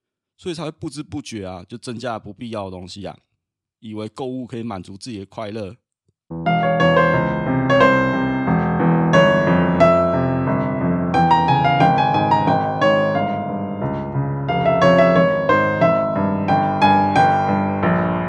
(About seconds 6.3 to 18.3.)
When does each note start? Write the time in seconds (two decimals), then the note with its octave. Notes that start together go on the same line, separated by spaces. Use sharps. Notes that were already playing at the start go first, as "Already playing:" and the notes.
Already playing: E2
6.46 E1 F5
6.63 C#5
6.80 E2 C#5
6.96 C5
7.14 C#2
7.46 C3
7.70 C#5
7.80 C2 C5
8.13 C3
8.47 E1
8.80 E2
9.13 G1 C#5
9.47 F2
9.80 F2 E5
10.13 C3
10.47 G1
10.81 F2
11.14 E2 G5
11.31 A#5
11.48 C#3 G#5
11.64 F5
11.80 G#1 G5
11.98 G#5
12.14 G#2 G#5
12.31 A#5
12.47 G#1 G5
12.81 G#2 C#5
13.15 G1 F5
13.49 G2
13.81 C#2
14.14 C#3
14.48 F1 F5
14.66 E5
14.82 F2 C#5
14.98 E5
15.15 G#1 C#5
15.49 G#2 C5
15.81 G#1 E5
16.16 G2
16.48 G1 G5
16.82 G2 G#5
17.16 G1 G5
17.48 G2
17.83 A#1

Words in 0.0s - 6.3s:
所以才会不知不觉啊就增加了不必要的东西啊，以为购物可以满足自己的快乐。